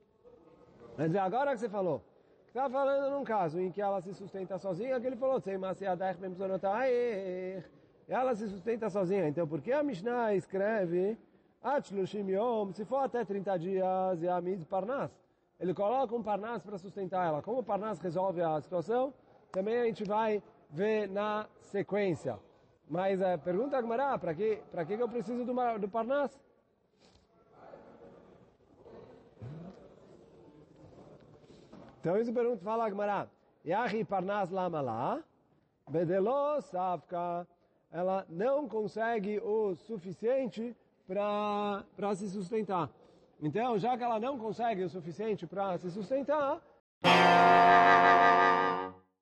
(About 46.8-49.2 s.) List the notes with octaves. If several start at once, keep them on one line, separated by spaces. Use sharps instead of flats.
F#2 B2 F3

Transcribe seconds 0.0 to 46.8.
Quer dizer, agora que você falou, está falando num caso em que ela se sustenta sozinha, que ele falou, ela se sustenta sozinha. Então, por que a Mishnah escreve, se for até 30 dias, e a Mid Parnas? Ele coloca um Parnas para sustentar ela. Como o Parnas resolve a situação, também a gente vai ver na sequência. Mas é, pergunta a Gmará, para que, para que eu preciso do, do Parnas? Então isso pergunta, fala Agmará, Yahi Parnas Lamala, Bedelo Savka, ela não consegue o suficiente para se sustentar. Então, já que ela não consegue o suficiente para se sustentar,